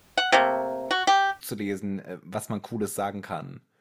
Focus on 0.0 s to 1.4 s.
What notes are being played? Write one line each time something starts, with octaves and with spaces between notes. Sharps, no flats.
F#5
C3 A3 A#3
F#4
G4